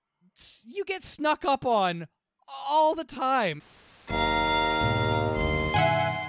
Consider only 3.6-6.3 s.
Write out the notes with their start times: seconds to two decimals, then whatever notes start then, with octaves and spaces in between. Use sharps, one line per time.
4.10 F#1 D#2 F5 A#5
4.81 B1 G#2 B2
5.36 F#1 D2 C6
5.74 G2 B2 D#3 E5 F#5 G#5